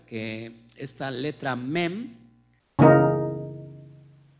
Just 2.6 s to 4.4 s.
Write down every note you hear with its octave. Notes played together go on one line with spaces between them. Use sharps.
C#3 E3 A#3 D#4 A#4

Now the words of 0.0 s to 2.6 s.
que esta letra mem,